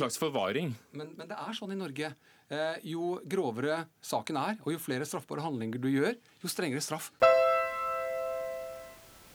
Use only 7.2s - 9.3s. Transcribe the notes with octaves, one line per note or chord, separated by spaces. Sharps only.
C5 E5 E6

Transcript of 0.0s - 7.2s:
slags forvaring. Men, men det er sånn i Norge. Eh, jo grovere saken er, og jo flere straffbare handlinger du gjør, jo strengere straff